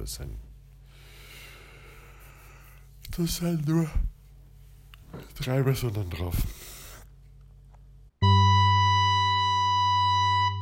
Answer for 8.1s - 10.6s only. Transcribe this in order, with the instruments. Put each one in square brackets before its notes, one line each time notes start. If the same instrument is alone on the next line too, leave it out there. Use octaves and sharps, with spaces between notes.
[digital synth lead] G2 [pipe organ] B5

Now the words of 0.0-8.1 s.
das sind, das sind nur drei Personen drauf.